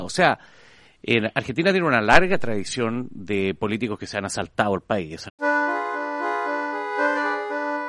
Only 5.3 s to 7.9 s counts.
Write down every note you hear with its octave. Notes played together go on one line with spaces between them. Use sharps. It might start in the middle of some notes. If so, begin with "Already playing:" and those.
D4 B4
F4
G#4
D4
F4 G#4
D4
G#4
D4 C5
B4 D5
G#4
D4 B4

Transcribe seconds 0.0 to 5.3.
O sea, en Argentina tiene una larga tradición de políticos que se han asaltado el país, esa